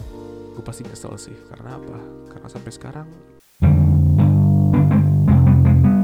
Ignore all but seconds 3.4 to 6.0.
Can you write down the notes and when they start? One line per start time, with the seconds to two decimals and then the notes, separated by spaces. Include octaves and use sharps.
3.62 F2 D3 D#3 G3
4.18 G2 D3
4.73 G2 B3 D4
4.77 D3
4.91 G#3 C4
5.28 F2 C3 G#3 C4
5.46 G3 B3
5.65 F3 G#3
5.84 G3 B3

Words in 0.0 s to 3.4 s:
gue pasti nyesel sih. Karena apa? Karena sampai sekarang